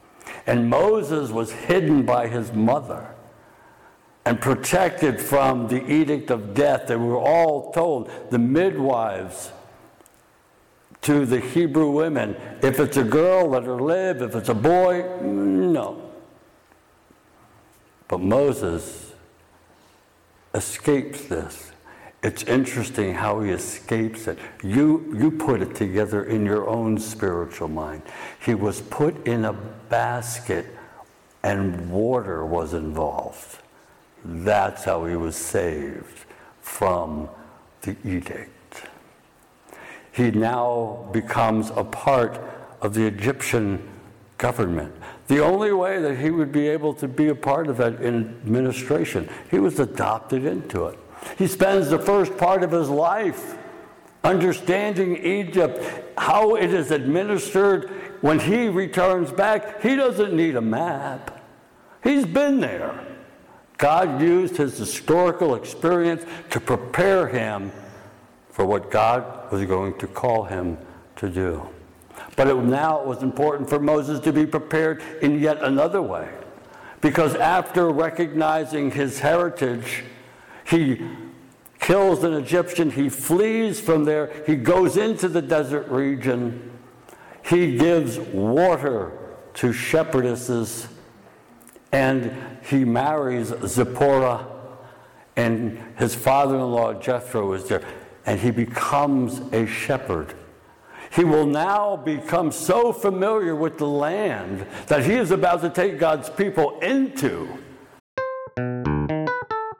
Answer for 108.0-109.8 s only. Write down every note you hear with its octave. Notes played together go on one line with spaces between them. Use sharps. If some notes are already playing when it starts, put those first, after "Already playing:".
C5
B2
D2
D#3
B4
A4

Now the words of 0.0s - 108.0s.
And Moses was hidden by his mother and protected from the edict of death. They were all told, the midwives to the Hebrew women, if it's a girl, let her live. If it's a boy, no. But Moses escapes this. It's interesting how he escapes it. You, you put it together in your own spiritual mind. He was put in a basket and water was involved. That's how he was saved from the edict. He now becomes a part of the Egyptian government. The only way that he would be able to be a part of that administration, he was adopted into it. He spends the first part of his life understanding Egypt, how it is administered. When he returns back, he doesn't need a map, he's been there. God used his historical experience to prepare him for what God was going to call him to do. But it, now it was important for Moses to be prepared in yet another way. Because after recognizing his heritage, he kills an Egyptian, he flees from there, he goes into the desert region, he gives water to shepherdesses and he marries Zipporah, and his father in law Jethro is there, and he becomes a shepherd. He will now become so familiar with the land that he is about to take God's people into